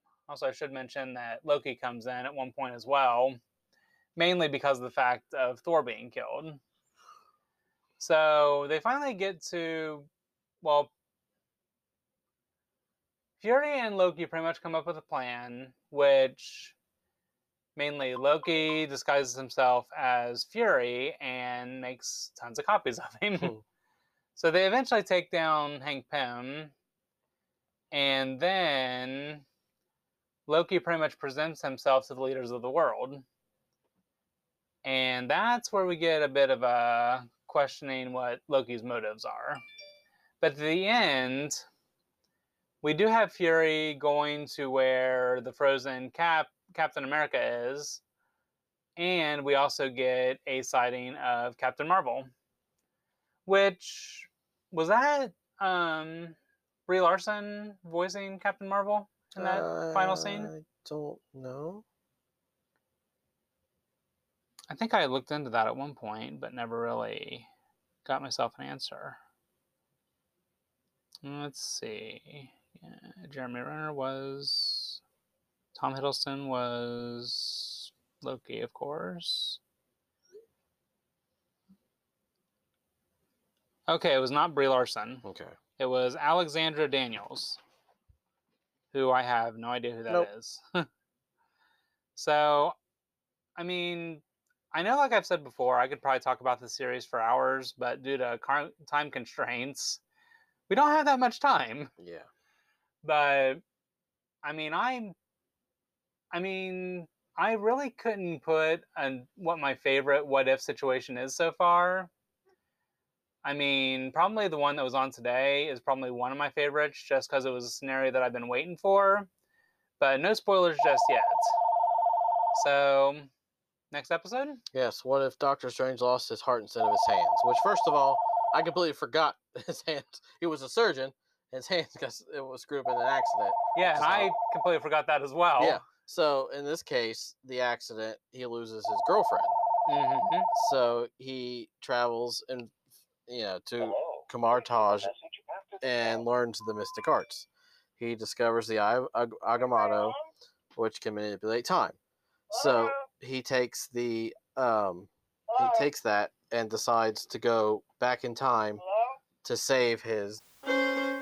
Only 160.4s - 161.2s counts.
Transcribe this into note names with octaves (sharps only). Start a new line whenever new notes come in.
C#4 C5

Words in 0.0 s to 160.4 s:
also i should mention that loki comes in at one point as well mainly because of the fact of thor being killed so they finally get to well fury and loki pretty much come up with a plan which mainly Loki disguises himself as Fury and makes tons of copies of him. So they eventually take down Hank Pym, and then Loki pretty much presents himself to the leaders of the world. And that's where we get a bit of a questioning what Loki's motives are. But at the end, we do have Fury going to where the frozen Cap Captain America is, and we also get a sighting of Captain Marvel, which was that um, Brie Larson voicing Captain Marvel in that final scene. I don't know. I think I looked into that at one point, but never really got myself an answer. Let's see. Yeah, Jeremy Renner was. Tom Hiddleston was Loki, of course. Okay, it was not Brie Larson. Okay. It was Alexandra Daniels, who I have no idea who that is. Nope. so, I mean, I know, like I've said before, I could probably talk about the series for hours, but due to car- time constraints, we don't have that much time. Yeah. But I mean, I, I mean, I really couldn't put an, what my favorite what if situation is so far. I mean, probably the one that was on today is probably one of my favorites, just because it was a scenario that I've been waiting for. But no spoilers just yet. So, next episode. Yes. What if Doctor Strange lost his heart instead of his hands? Which, first of all, I completely forgot his hands. He was a surgeon. His hands got it was screwed up in an accident. Yeah, and I completely forgot that as well. Yeah. So in this case, the accident, he loses his girlfriend. hmm So he travels and you know to Kamar Taj and learns the mystic arts. He discovers the Eye of Ag- Agamotto, which can manipulate time. So he takes the um, he takes that and decides to go back in time to save his